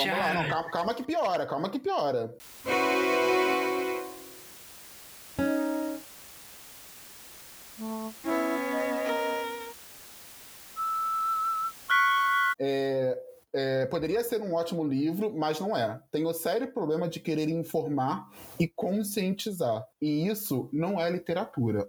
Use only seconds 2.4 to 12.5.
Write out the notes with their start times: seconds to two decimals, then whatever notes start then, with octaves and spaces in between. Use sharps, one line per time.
2.65 C#4 E4 F#4 B4 C5
5.39 C#4 D#4
7.78 A3
8.24 B3 C#4 E4
8.72 D#5
9.05 A#4
10.77 E6
11.90 C#6 F6 F#6 B6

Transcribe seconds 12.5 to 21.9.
É, é, poderia ser um ótimo livro, mas não é. Tem o sério problema de querer informar e conscientizar. E isso não é literatura.